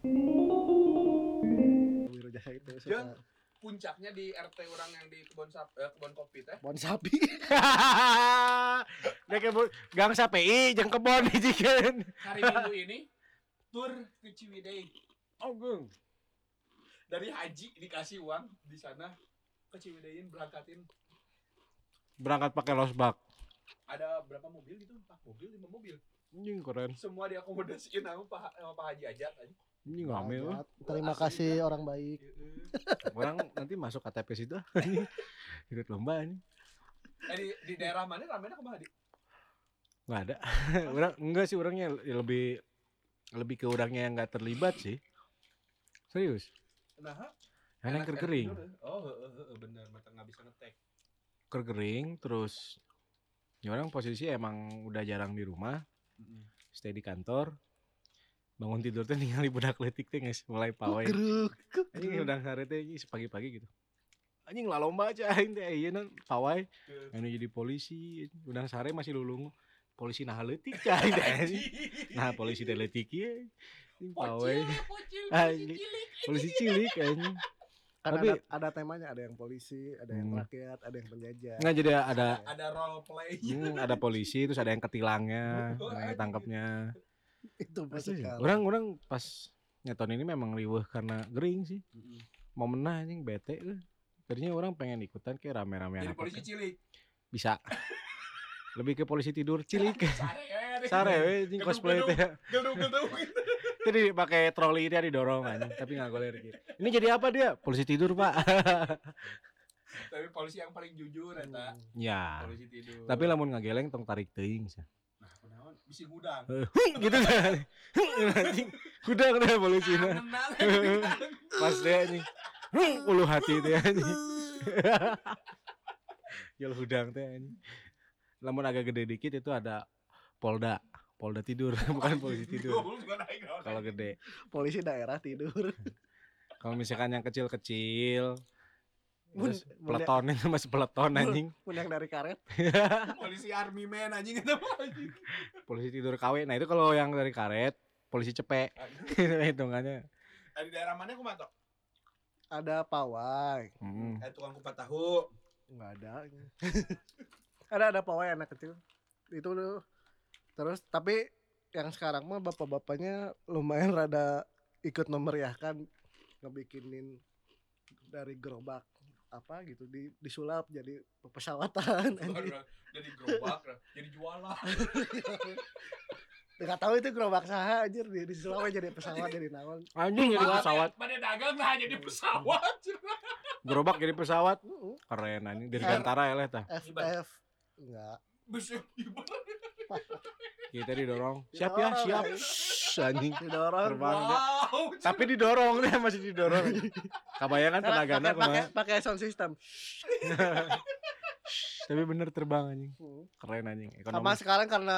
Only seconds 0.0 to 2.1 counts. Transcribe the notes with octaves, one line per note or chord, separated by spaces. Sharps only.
C4
C#4
D#4
F4
F#4
F4
D#4
F4
D#4
A3
A#3
C4